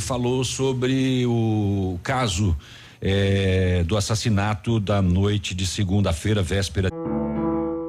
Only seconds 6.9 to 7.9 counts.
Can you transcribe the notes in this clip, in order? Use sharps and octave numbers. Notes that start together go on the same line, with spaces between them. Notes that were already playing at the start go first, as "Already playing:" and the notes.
Already playing: E3
D2
E3 E4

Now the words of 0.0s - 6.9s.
falou sobre o caso é, do assassinato da noite de segunda-feira, véspera